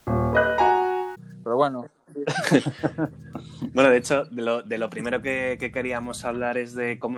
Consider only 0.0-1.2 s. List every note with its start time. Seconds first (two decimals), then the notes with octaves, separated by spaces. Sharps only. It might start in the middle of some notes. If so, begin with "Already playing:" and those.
0.07 D#1
0.33 B4 D#5 F#6
0.58 F#4 G#5 A#5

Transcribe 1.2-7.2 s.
pero bueno, bueno, de hecho, de lo, de lo primero que, que, queríamos hablar es de cómo